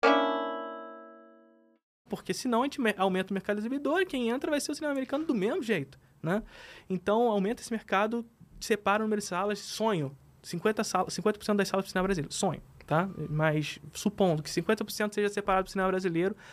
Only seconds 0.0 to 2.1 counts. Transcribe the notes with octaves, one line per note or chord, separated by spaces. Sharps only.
A#3 C#4 D4 E4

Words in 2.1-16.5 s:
Porque senão a gente aumenta o mercado exibidor e quem entra vai ser o cinema americano do mesmo jeito. Né? Então, aumenta esse mercado, separa o número de salas, sonho. 50%, sal, 50 das salas do cinema brasileiro, sonho. Tá? Mas supondo que 50% seja separado do cinema brasileiro,